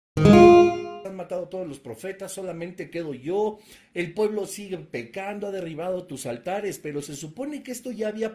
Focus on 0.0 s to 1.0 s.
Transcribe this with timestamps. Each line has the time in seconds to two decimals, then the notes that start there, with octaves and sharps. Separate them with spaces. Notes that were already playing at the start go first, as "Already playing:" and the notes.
0.17 D#3
0.25 G#3
0.33 F4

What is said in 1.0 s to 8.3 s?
han matado a todos los profetas, solamente quedo yo, el pueblo sigue pecando, ha derribado tus altares, pero se supone que esto ya había